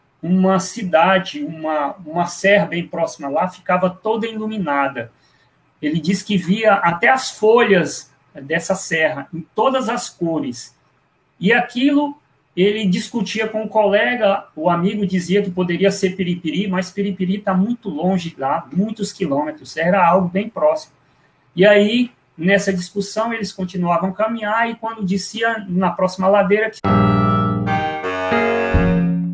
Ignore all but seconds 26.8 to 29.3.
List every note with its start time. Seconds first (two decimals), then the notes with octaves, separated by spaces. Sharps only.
26.85 A#1 G2 A#4 D5 E5
27.66 D#3 G4
28.04 F#2
28.31 A#3 G#4
28.74 F3 C#4